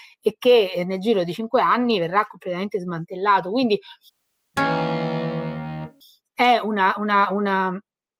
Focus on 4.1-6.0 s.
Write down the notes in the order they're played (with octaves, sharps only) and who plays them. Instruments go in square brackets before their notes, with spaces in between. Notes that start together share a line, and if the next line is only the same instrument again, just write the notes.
[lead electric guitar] D#2 [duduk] E3 [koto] C#4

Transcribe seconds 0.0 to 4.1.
e che nel giro di 5 anni verrà completamente completamente smantellato. Quindi